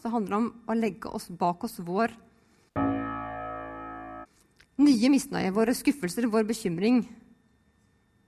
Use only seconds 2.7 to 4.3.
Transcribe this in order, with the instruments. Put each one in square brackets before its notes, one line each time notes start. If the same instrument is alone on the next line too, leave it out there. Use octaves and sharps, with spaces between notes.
[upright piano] A1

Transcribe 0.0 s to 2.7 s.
Det handler om å legge oss bak oss vår